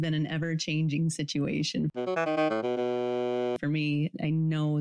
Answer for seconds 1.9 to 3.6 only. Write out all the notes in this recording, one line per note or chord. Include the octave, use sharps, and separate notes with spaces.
B2
F#3
E3
D#3
D#3
A2
B2
B2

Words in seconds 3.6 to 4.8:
for me. I know